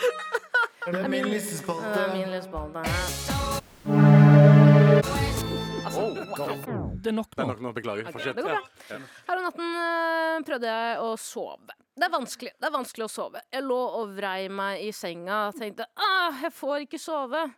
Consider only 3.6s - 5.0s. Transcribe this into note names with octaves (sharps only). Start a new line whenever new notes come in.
D3 G#3 D4